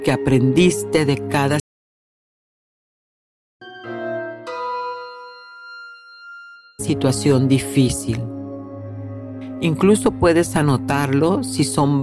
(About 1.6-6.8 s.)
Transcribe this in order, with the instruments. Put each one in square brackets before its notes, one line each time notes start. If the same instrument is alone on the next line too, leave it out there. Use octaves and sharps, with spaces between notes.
[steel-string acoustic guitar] F#4 [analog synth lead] G6
[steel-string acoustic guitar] A#2 D#4 [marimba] F4 F5 [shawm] C5 [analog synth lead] E5
[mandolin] B4 D#6 [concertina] F6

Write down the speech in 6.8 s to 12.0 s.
situación difícil. Incluso puedes anotarlo si son